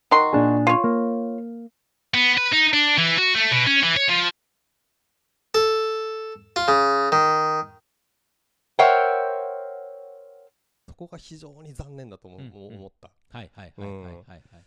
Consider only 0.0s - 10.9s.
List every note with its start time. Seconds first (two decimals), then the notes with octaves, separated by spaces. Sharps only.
0.11 D#3 F#4 C6
0.33 A#2 D4 G#4
0.67 F4 C#5
0.84 A#3
2.14 B3
2.37 B4
2.52 D#4
2.73 D4
2.98 E3
3.18 F#4
3.35 A3
3.51 B2
3.67 C#4
3.83 E3
3.97 C#5
4.09 F3
5.55 A4
6.56 F4
6.68 C#3
7.12 D#3
8.79 A#4 C5 C#5 E5 F#5 G5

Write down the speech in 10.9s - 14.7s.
そこが非常に残念だと思,、うんうん思った。はいはいはいはいはいはい